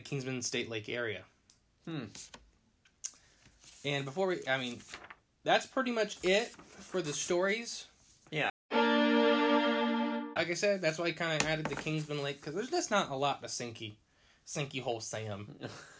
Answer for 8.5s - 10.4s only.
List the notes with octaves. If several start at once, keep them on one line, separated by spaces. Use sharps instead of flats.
A#3 D4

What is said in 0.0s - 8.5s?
Kingsman State Lake area. Hmm. And before we, I mean, that's pretty much it for the stories. Yeah.